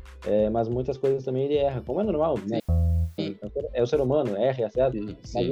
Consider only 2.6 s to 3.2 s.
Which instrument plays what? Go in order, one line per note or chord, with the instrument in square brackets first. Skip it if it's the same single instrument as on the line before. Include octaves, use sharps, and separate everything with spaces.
[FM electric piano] E2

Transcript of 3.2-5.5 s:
Sim. É o ser humano, erra e acerta. Sim, Mas sim.